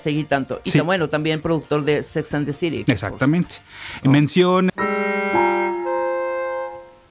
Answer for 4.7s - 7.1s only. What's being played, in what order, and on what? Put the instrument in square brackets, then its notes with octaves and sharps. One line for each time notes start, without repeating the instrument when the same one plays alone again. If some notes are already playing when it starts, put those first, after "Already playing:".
[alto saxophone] G3 [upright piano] G#3 E6 A#6
[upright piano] F4 G#5 A#5
[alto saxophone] C5